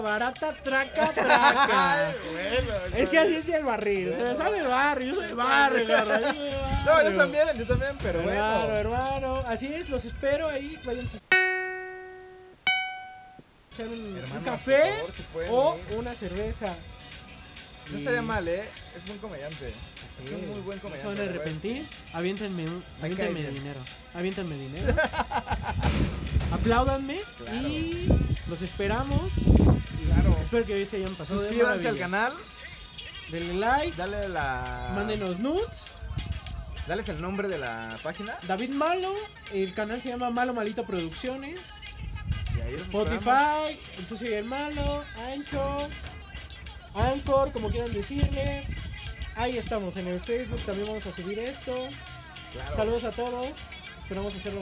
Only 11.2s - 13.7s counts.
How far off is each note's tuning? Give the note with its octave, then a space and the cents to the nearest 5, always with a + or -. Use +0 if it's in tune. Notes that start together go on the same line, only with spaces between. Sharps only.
F#4 +5
F#5 +25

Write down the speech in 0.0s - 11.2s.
barata, traca, traca. Bueno, Es que así es el barril, se me sale el barrio, yo soy de barrio, No, yo también, yo también, pero hermano, bueno. hermano, así es, los espero ahí, váyanse a